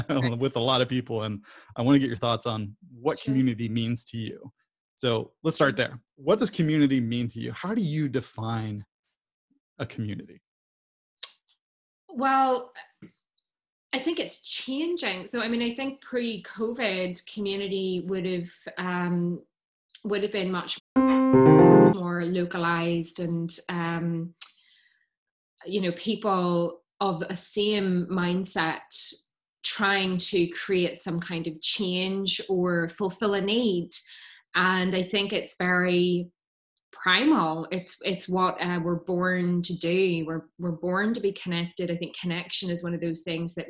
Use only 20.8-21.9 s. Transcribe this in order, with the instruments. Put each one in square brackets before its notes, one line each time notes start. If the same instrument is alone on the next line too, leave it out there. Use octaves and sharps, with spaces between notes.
[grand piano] C4
C3
D#3
F3
G#3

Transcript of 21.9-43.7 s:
more localized, and um, you know, people of a same mindset trying to create some kind of change or fulfill a need. And I think it's very primal it's it's what uh, we're born to do we're we're born to be connected i think connection is one of those things that